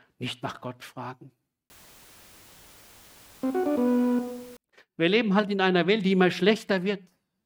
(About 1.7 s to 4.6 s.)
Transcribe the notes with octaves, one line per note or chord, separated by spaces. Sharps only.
C4
F#4
D4
B3